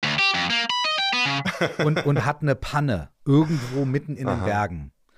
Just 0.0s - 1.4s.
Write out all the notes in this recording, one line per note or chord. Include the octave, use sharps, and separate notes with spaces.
D2
G4
F2
A#3
B5
D#5
G5
B3
C#3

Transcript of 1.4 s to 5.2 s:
du? Und, und hat eine Panne irgendwo mitten in Aha. den Bergen.